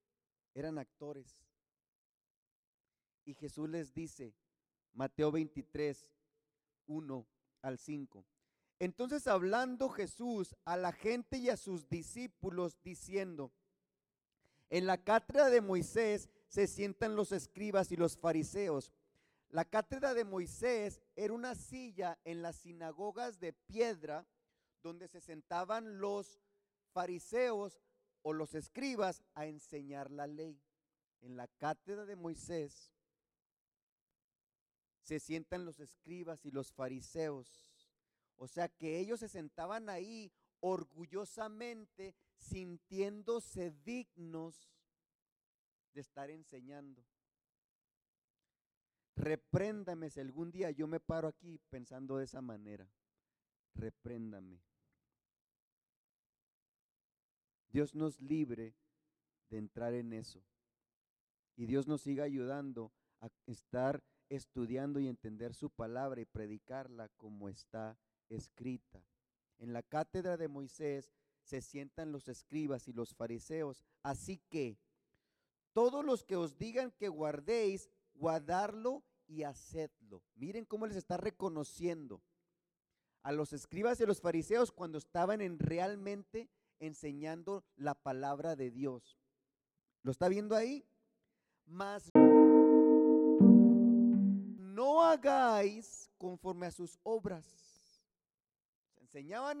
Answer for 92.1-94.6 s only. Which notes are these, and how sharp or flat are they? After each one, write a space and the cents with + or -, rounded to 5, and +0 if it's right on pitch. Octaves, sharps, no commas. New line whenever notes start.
C4 -35 D#4 +0 A#4 -40
G3 +0 A#3 +30